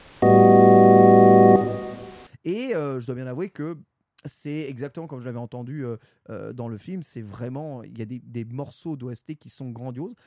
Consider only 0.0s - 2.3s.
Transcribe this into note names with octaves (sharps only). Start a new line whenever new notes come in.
A2 G3 B3 F#4 D#5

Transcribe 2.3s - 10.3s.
Et je dois bien avouer que c'est exactement comme je l'avais entendu euh, euh, dans le film. C'est vraiment, il y a des, des morceaux d'OST qui sont grandioses.